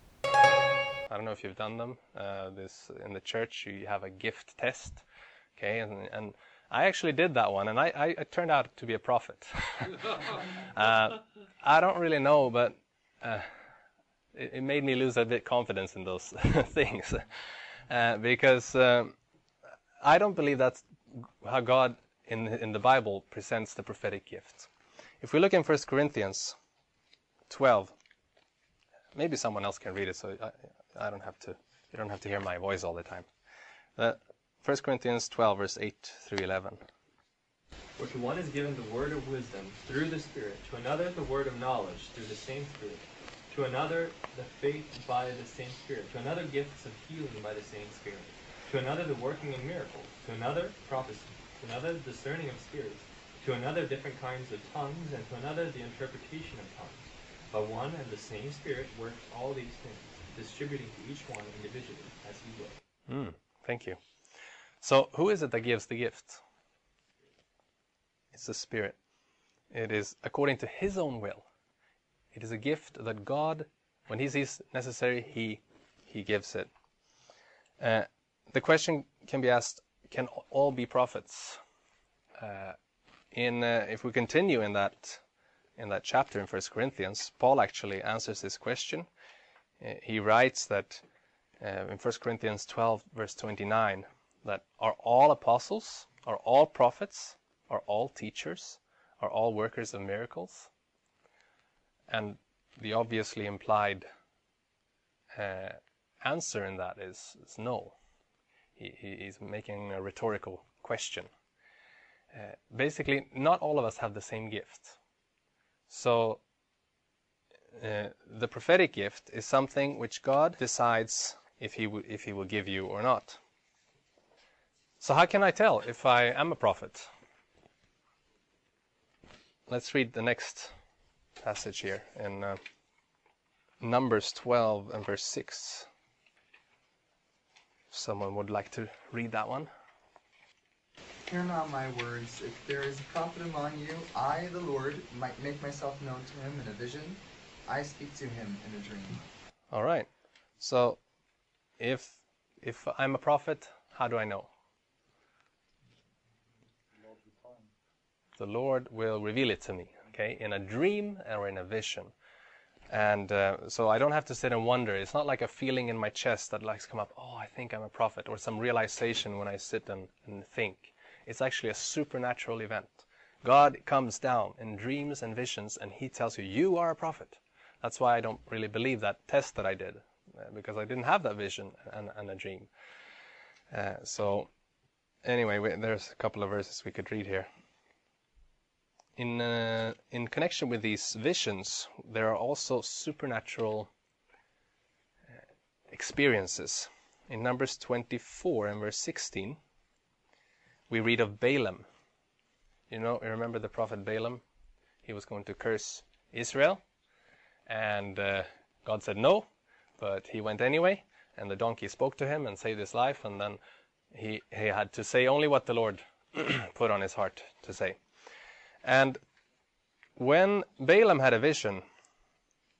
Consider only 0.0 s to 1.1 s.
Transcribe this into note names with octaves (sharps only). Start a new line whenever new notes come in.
C#5
G#5
C#5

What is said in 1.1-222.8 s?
I don't know if you've done them. Uh, this in the church, you have a gift test. Okay, and, and I actually did that one, and I, I, I turned out to be a prophet. uh, I don't really know, but uh, it, it, made me lose a bit confidence in those things uh, because um, I don't believe that's how God in in the Bible presents the prophetic gift. If we look in 1 Corinthians 12, maybe someone else can read it, so I, I don't have to. You don't have to hear my voice all the time. Uh, 1 Corinthians 12, verse 8 through 11. For to one is given the word of wisdom through the Spirit, to another the word of knowledge through the same Spirit, to another the faith by the same Spirit, to another gifts of healing by the same Spirit, to another the working of miracles, to another prophecy, to another discerning of spirits, to another different kinds of tongues, and to another the interpretation of tongues. But one and the same Spirit works all these things, distributing to each one individually as he will. Mm, thank you. So, who is it that gives the gift? It's the Spirit. It is according to His own will. It is a gift that God, when He sees necessary, He He gives it. Uh, the question can be asked: Can all be prophets? Uh, in uh, if we continue in that in that chapter in First Corinthians, Paul actually answers this question. Uh, he writes that uh, in 1 Corinthians 12, verse 29, that are all apostles, are all prophets, are all teachers, are all workers of miracles? And the obviously implied uh, answer in that is, is no. He, is making a rhetorical question. Uh, basically, not all of us have the same gift. So, uh, the prophetic gift is something which God decides if he, w- if he will give you or not. So, how can I tell if I am a prophet? Let's read the next passage here in uh, Numbers 12 and verse 6. If someone would like to read that one. Hear now my words. If there is a prophet among you, I, the Lord, might make myself known to him in a vision. I speak to him in a dream. All right. So, if if I'm a prophet, how do I know? The Lord will reveal it to me, okay, in a dream or in a vision. And uh, so I don't have to sit and wonder. It's not like a feeling in my chest that likes to come up, oh, I think I'm a prophet, or some realization when I sit and, and think. It's actually a supernatural event. God comes down in dreams and visions and he tells you, you are a prophet. That's why I don't really believe that test that I did, uh, because I didn't have that vision and, and a dream. Uh, so, anyway, we, there's a couple of verses we could read here. In uh, in connection with these visions, there are also supernatural uh, experiences. In Numbers 24 and verse 16, we read of Balaam. You know, you remember the prophet Balaam? He was going to curse Israel, and uh, God said no, but he went anyway, and the donkey spoke to him and saved his life, and then he, he had to say only what the Lord put on his heart to say. And when Balaam had a vision,